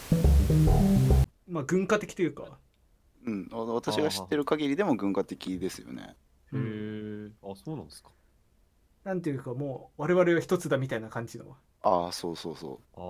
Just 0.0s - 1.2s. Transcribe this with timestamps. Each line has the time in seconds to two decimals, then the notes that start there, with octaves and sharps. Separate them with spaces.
0.12 E3
0.24 C#2
0.38 G2
0.50 D#3
0.66 D1
0.79 G3
0.96 C3
1.10 C2